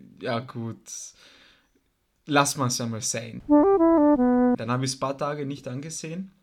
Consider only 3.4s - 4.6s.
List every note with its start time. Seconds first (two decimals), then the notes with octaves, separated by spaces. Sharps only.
3.49 D4
3.63 G4
3.78 E4
3.98 D4
4.17 B3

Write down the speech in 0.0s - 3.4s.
Ja, gut, lass mal es einmal sein.